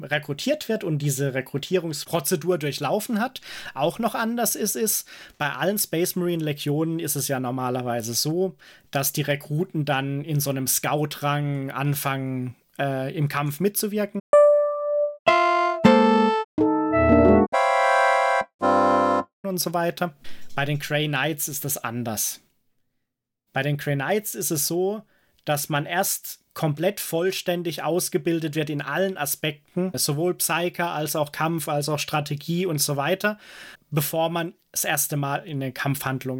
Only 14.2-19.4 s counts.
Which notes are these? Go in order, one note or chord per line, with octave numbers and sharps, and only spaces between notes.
D5
F4 E5
G#3 A#3 A4 C5
D#4 A4
E2 A#2 E5
A#3 D4
G#3 F#4
C5 C#5 E5 F5 G5 B5
G2 G3 C4 F4